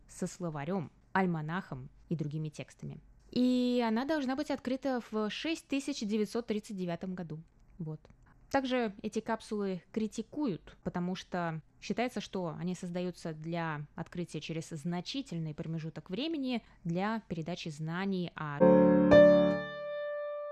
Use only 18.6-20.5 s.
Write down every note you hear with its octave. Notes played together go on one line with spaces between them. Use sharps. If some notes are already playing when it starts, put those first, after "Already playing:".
Already playing: D2 D3 F#3 C5
D5